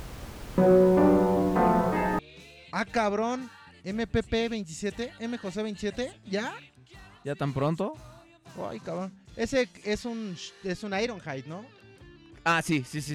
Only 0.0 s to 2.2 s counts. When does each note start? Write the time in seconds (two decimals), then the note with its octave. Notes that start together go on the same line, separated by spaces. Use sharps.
0.58 F#3 B3
0.97 G2 D4
1.56 F3 A3 B3
1.92 D#4 G#4 A5